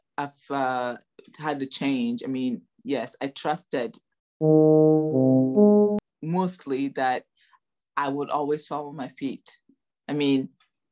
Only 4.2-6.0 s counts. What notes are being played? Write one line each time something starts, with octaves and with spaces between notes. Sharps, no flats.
D#3
C3
G#3